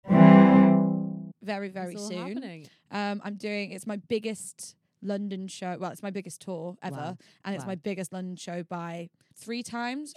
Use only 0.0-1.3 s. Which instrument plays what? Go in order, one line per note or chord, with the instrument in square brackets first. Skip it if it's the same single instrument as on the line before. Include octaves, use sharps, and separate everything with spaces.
[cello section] E3 G3 C4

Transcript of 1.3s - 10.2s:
very very It's soon. Um, I'm doing it's my biggest London show. Well, it's my biggest tour ever, Wow. and it's Wow. my biggest London show by three times.